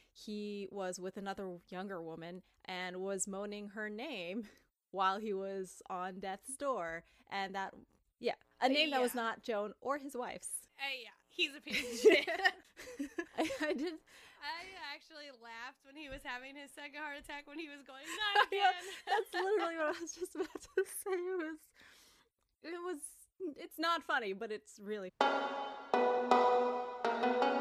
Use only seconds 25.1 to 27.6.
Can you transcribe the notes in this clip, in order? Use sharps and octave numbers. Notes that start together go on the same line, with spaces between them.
C#4
B3
B3
A#3
B3
C#4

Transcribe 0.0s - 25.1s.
he was with another younger woman and was moaning her name while he was on death's door. And that, yeah, a name yeah. that was not Joan or his wife's. Uh, yeah, he's a piece of shit. I, I did. I actually laughed when he was having his second heart attack when he was going, not again. yeah, that's literally what I was just about to say. It was, it was, it's not funny, but it's really